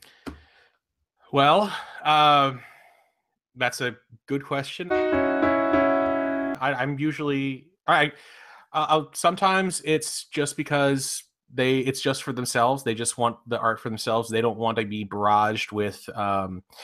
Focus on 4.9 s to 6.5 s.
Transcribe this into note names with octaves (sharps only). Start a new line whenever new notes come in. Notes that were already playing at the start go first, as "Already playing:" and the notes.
Already playing: D#4 F#4
C#4 E4
C#4 E4
C#4 E4